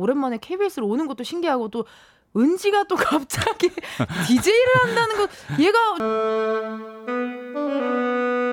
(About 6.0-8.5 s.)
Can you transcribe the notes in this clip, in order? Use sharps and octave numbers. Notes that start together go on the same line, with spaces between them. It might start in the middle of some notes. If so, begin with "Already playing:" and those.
Already playing: A3
B3
D4
C#4
B3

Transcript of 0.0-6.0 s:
오랜만에 KBS로 오는 것도 신기하고 또 은지가 또 갑자기 DJ를 한다는 거, 얘가